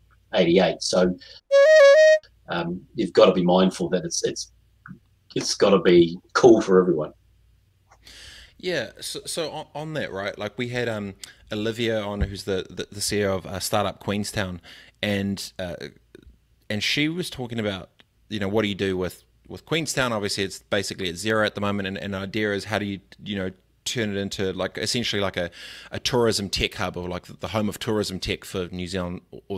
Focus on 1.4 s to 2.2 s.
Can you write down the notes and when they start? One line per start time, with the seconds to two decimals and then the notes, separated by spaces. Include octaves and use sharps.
1.51 C#5
1.65 D#5
1.80 C#5
1.94 D#5